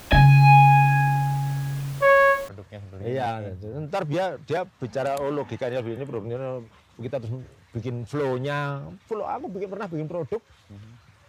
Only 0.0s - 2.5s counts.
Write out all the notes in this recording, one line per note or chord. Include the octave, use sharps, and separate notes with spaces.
C#3 G#5
C#5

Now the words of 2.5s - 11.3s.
Produknya Iya, ini. ntar dia dia bicara oh logikanya begini produknya kita terus bikin flow-nya. Flow aku bikin pernah bikin produk.